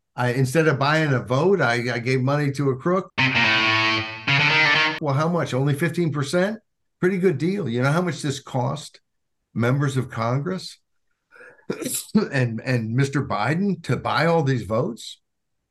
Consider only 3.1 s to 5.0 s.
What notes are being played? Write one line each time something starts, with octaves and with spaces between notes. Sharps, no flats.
C3
A#2
A2
C#3
D3
D#3
D3
D#3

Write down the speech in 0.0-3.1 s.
I instead of buying a vote, I, I gave money to a crook.